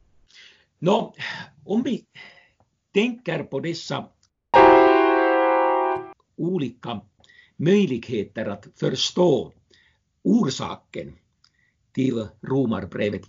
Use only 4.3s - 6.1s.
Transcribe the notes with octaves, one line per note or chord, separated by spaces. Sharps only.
E4 F#4 G4 C5 G#5 A#5